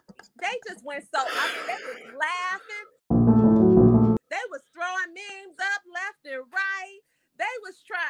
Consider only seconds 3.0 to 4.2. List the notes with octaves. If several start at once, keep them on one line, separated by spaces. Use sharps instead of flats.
A#1
A3
A2
F#3
A#1
A3